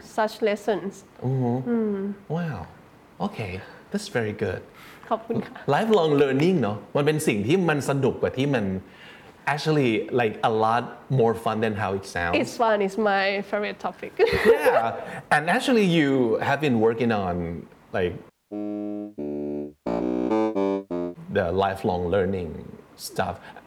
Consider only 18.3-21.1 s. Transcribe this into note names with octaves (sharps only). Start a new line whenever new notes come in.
G#2
D2
A#1
B1
A2
G2
F2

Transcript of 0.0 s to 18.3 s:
such lessons wow okay that's very good ขอบคุณค่ะ lifelong learning เนอะมันเป็นสิ่งที่มันสนุกกว่าที่มัน actually like a lot more fun than how it sounds. It's fun. It's my favorite topic. Yeah. And actually you have been working on like